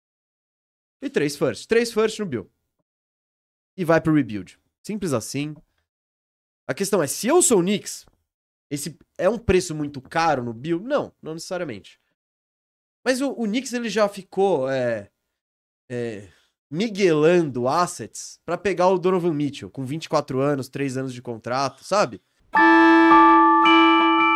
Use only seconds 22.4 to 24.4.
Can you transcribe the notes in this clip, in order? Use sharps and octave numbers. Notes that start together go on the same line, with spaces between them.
E4 A5 D6 A6
A5 D6 A6
E4 E6 D7 F#7
E6 D7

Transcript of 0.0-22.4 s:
E três first. Três first no Bill. E vai pro rebuild. Simples assim. A questão é, se eu sou o Knicks, esse é um preço muito caro no Bill? Não, não necessariamente. Mas o, o Knicks ele já ficou é, é, miguelando assets pra pegar o Donovan Mitchell com 24 anos, 3 anos de contrato, sabe?